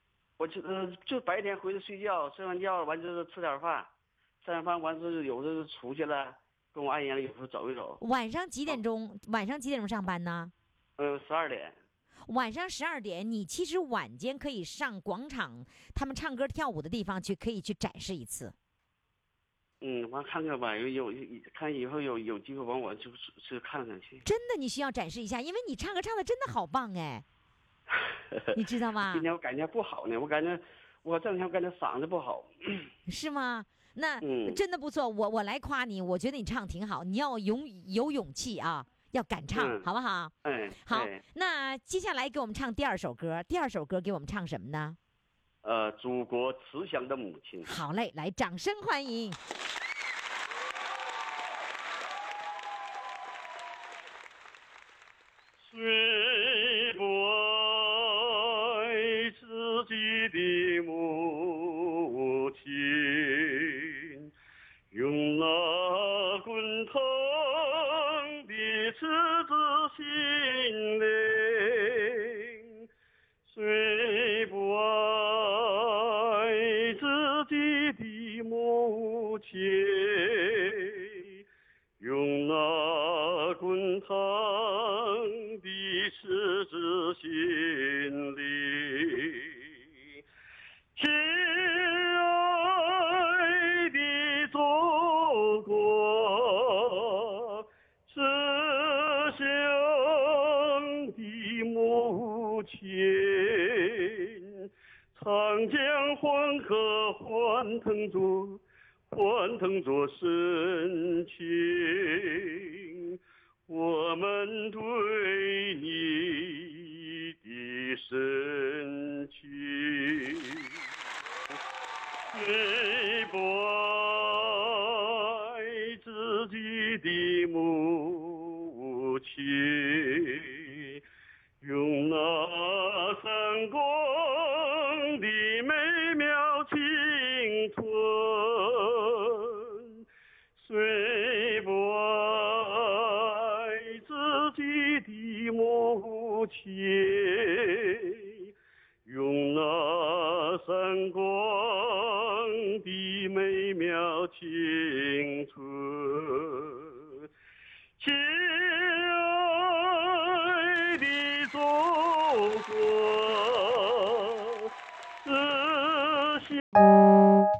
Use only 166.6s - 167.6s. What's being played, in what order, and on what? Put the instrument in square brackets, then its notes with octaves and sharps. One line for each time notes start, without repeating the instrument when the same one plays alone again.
[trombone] G3 [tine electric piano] D#5 G#5